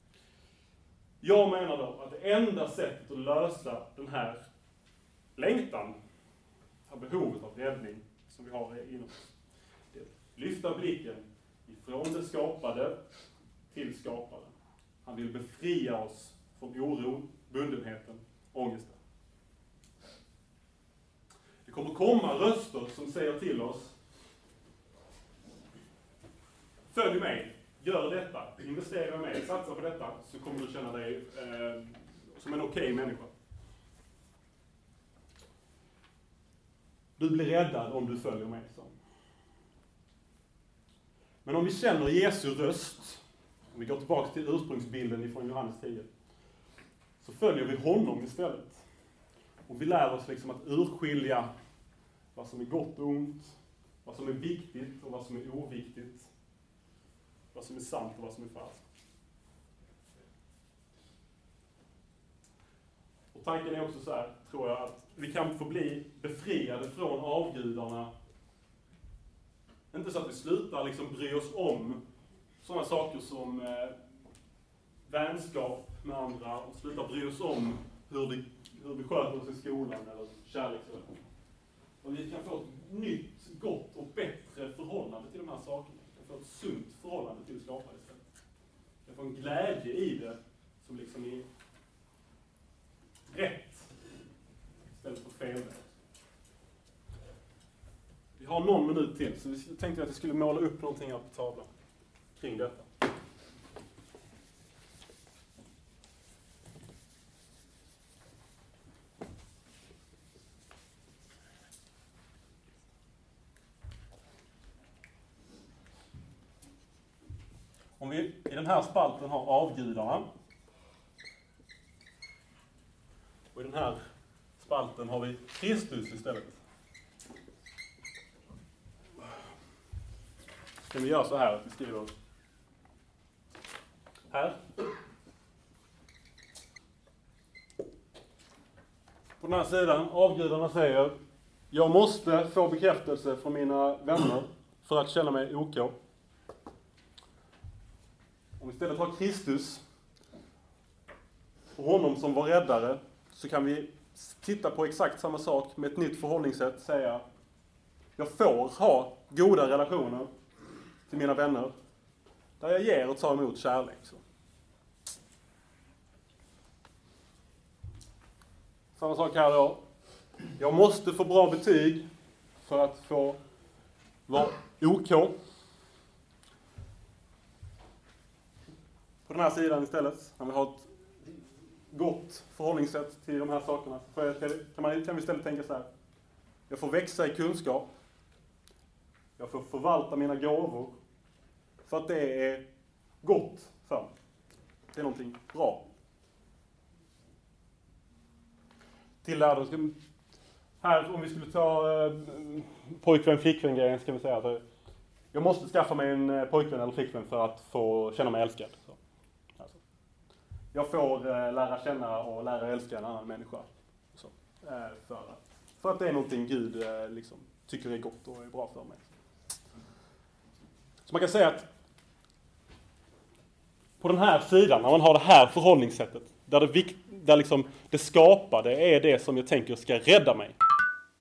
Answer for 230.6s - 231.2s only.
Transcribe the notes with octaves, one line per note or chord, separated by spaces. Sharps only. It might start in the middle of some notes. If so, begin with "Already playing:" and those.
E6
D6
F#6